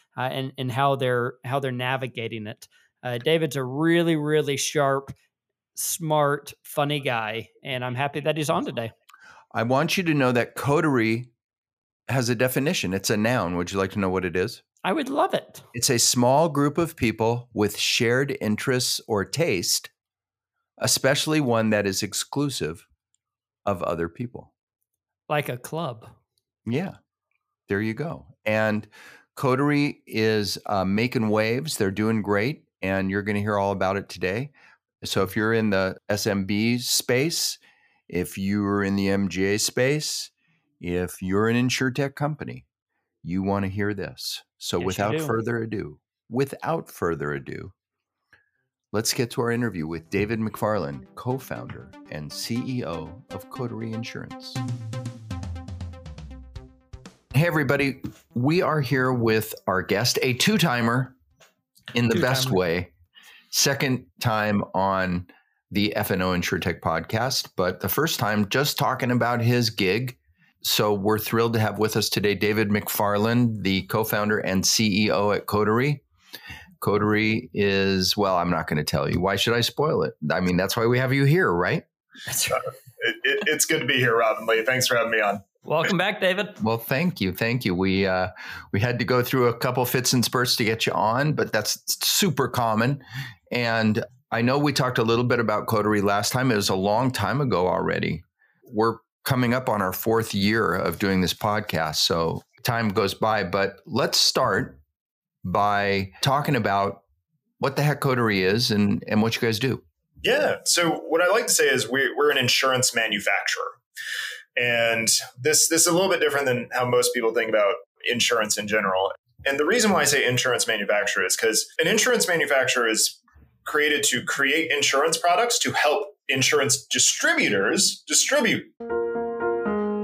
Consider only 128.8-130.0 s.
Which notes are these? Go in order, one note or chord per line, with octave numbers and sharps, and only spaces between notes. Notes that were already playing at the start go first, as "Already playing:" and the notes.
Already playing: A#3
F4 A#4
A#3
F4 A#4
G#3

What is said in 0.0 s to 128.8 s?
uh, and and how they're how they're navigating it. Uh, David's a really really sharp, smart, funny guy, and I'm happy that he's on today. I want you to know that Coterie has a definition. It's a noun. Would you like to know what it is? I would love it. It's a small group of people with shared interests or taste, especially one that is exclusive of other people. Like a club. Yeah, there you go. And Coterie is uh, making waves. They're doing great, and you're going to hear all about it today. So if you're in the SMB space, if you're in the MGA space, if you're an insurtech company, you want to hear this. So Yes, without further ado, without further ado, let's get to our interview with David McFarland, co-founder and CEO of Coterie Insurance. Hey, everybody. We are here with our guest, a two timer in the best Two-timer. way. Second time on the FNO InsurTech podcast, but the first time just talking about his gig. So we're thrilled to have with us today David McFarland, the co founder and CEO at Coterie. Coterie is, well, I'm not going to tell you. Why should I spoil it? I mean, that's why we have you here, right? That's right. it, it, it's good to be here, Robin Lee. Thanks for having me on. Welcome back, David. Well, thank you, thank you. We uh, we had to go through a couple fits and spurts to get you on, but that's super common. And I know we talked a little bit about Coterie last time. It was a long time ago already. We're coming up on our fourth year of doing this podcast, so time goes by. But let's start by talking about what the heck Coterie is and and what you guys do. Yeah. So what I like to say is we're, we're an insurance manufacturer. And this, this is a little bit different than how most people think about insurance in general. And the reason why I say insurance manufacturer is because an insurance manufacturer is created to create insurance products to help insurance distributors distribute